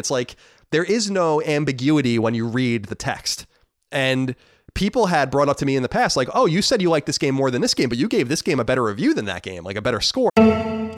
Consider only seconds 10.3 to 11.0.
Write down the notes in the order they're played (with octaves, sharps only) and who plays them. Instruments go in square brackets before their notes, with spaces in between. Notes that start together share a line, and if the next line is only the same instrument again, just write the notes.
[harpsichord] A3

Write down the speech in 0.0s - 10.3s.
It's like there is no ambiguity when you read the text. And people had brought up to me in the past, like, oh, you said you like this game more than this game, but you gave this game a better review than that game, like a better score.